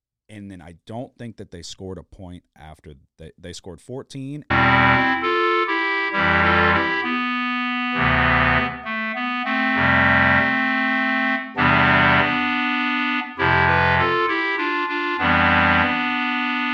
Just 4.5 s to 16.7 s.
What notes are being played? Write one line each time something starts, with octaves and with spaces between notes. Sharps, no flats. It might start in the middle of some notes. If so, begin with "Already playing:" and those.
Already playing: E2 B2 G3 C4 E4
F4 A4
E4 G4
F2 E3 G3 E4 G4
F4 A4
E4 G4
B3
D2 C3 E3
A3
B3
A3 C4
F2 C3 G3
E2 C3 E3 G3 B3 D4
F2 C3 F3 E4 G4
G4 B4
F4 A4
E4 G4
D4 F4
D4 F4
F2 E3 G3 B3 D4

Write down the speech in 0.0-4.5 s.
and then I don't think that they scored a point after they they scored 14,